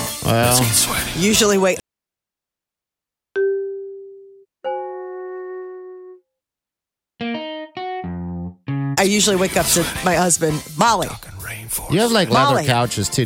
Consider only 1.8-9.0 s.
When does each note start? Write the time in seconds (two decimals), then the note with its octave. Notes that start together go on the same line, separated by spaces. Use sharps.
3.36 G4
4.64 F#4 C5 G#5
7.21 A#3
7.34 D#4
7.77 F#4
8.04 F2
8.68 C#3